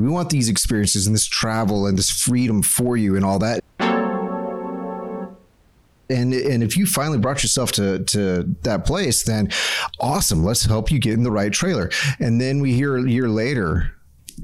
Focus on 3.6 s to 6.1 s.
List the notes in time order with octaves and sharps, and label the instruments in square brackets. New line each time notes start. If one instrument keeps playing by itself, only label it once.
[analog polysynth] F#3 G3 A#3 C4 A4 C#5